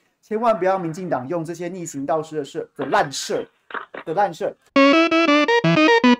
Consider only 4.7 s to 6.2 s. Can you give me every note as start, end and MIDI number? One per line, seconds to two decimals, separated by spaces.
4.76 4.92 61
4.93 5.07 64
5.11 5.25 64
5.28 5.44 62
5.48 5.59 70
5.64 5.75 52
5.76 5.87 63
5.88 5.98 70
6.04 6.13 59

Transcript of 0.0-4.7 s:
千万不要民进党用这些逆行道士的事的烂事的烂事。